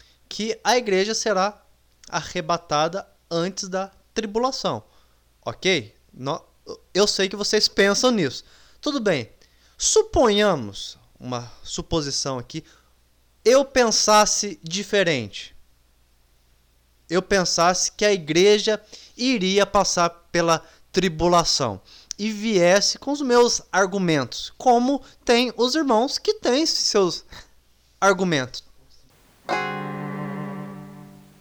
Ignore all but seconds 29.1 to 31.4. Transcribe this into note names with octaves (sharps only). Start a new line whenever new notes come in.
D3 G3 C4 F#4 G#4